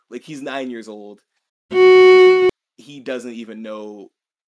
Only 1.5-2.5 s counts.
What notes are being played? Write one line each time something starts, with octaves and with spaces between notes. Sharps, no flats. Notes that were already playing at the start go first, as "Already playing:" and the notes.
F#4